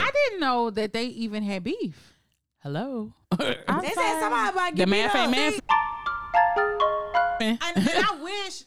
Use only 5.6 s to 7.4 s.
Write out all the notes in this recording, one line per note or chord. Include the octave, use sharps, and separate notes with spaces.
A5 A#5 C6 D6 A6 D7
D6 F6
F5 A5 A#5 G#6 A6
G#4 G5 D#6 F6 A6
D#5 C6 C#6
F5 B5 F6 F#6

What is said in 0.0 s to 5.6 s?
I didn't know that they even had beef. Hello. They said somebody about the get beat math ain't up.